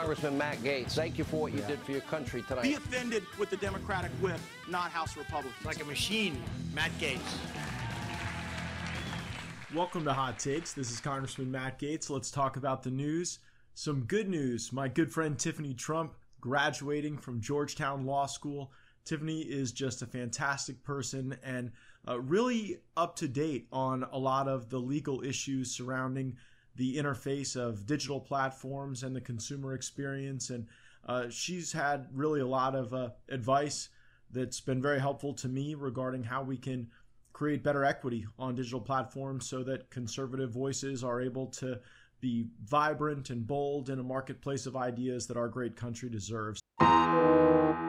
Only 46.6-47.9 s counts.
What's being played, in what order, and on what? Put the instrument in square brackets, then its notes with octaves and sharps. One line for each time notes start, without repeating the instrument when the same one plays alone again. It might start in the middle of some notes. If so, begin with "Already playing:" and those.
[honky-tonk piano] E2 C6 [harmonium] A#5
[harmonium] D#3 [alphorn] B4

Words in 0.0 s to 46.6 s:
Congressman Matt Gaetz, thank you for what you did for your country tonight. Be offended with the Democratic whip, not House Republicans. like a machine, Matt Gaetz. Welcome to Hot Takes. This is Congressman Matt Gaetz. Let's talk about the news. Some good news. My good friend Tiffany Trump graduating from Georgetown Law School. Tiffany is just a fantastic person and uh, really up to date on a lot of the legal issues surrounding the interface of digital platforms and the consumer experience. And uh, she's had really a lot of uh, advice that's been very helpful to me regarding how we can create better equity on digital platforms so that conservative voices are able to be vibrant and bold in a marketplace of ideas that our great country deserves.